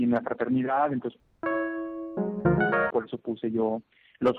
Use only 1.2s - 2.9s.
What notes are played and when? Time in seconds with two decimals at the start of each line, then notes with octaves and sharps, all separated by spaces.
1.43 E4 C#5
2.17 F#3 G#3
2.45 D2 F3 F4 A#4
2.58 G#3 F#5
2.72 A#4 C#5 D#5 F5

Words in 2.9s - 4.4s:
por eso puse yo los